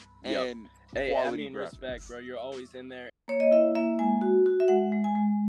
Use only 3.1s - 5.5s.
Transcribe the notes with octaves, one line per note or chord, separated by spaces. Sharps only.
A#3 C#5
D#5
E4 E5
A#3 E5
G#3 G#5
F#4
F#4
E5
G#3 F#5
G#3
G#5
G#3